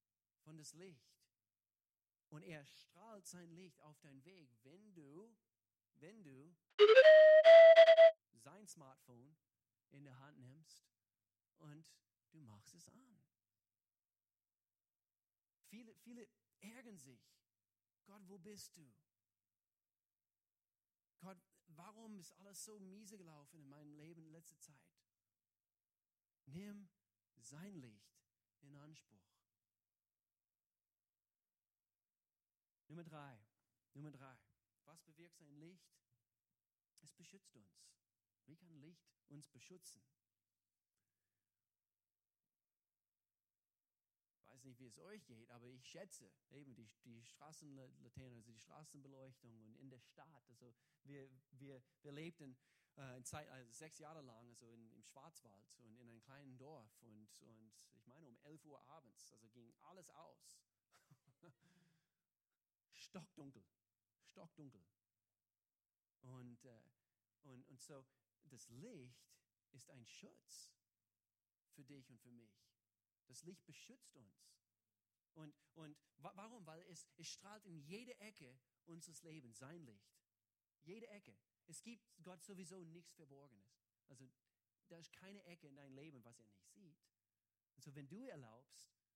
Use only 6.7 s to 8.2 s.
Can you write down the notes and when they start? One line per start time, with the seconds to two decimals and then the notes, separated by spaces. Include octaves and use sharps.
6.79 G#4
6.87 A4
6.95 C5
7.03 D#5
7.44 E5
7.76 E5
7.87 E5
7.97 E5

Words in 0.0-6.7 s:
von das Licht. Und er strahlt sein Licht auf deinen Weg, wenn du, wenn du